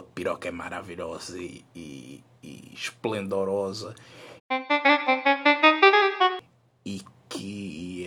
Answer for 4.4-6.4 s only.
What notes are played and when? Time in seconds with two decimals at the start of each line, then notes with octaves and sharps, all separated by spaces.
4.50 C4
4.70 D4
4.85 C#4
4.89 D4
5.07 C4
5.26 C#4
5.45 D4
5.63 D#4
5.82 G4
5.93 G#4
6.01 G4
6.20 F#4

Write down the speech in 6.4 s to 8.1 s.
e que